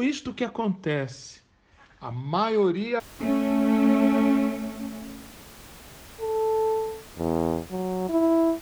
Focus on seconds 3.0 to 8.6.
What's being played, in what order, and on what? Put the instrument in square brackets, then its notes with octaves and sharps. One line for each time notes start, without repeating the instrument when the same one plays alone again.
[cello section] A3 C#4
[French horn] A4
E2
F#3
E4